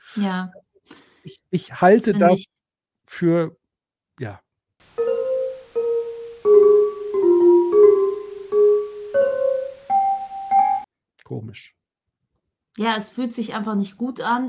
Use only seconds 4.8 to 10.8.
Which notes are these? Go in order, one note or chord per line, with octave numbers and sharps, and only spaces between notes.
A#4
C5
A#4
G#4
G4
G#4
G4
F4
F4
G#4
G4
G#4
C#5
C5
G5
G5
G#5